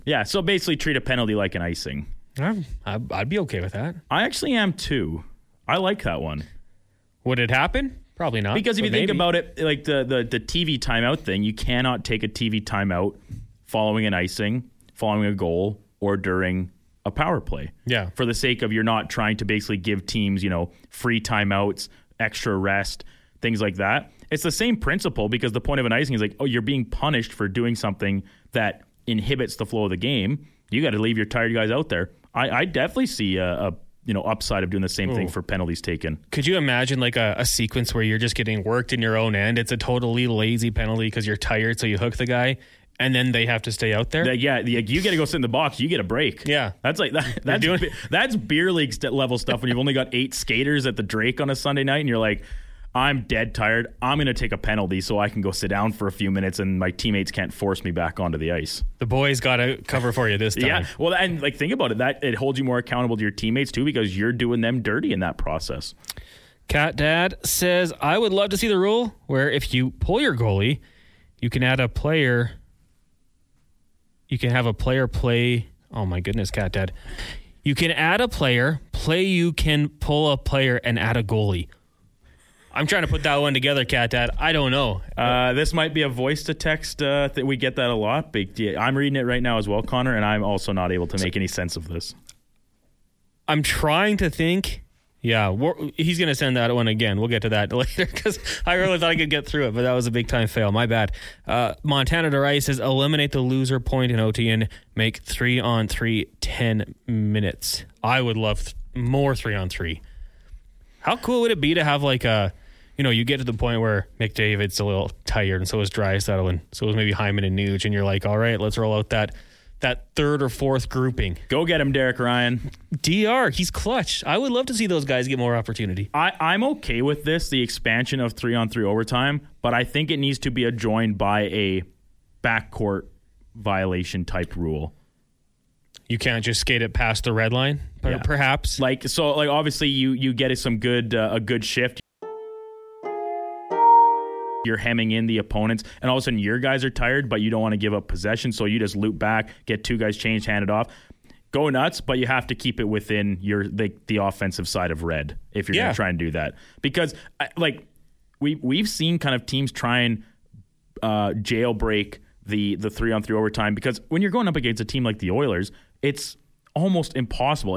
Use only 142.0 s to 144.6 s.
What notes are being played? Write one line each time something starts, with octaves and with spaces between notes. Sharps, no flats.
A4
F4 G#4
D#4 G4 A#4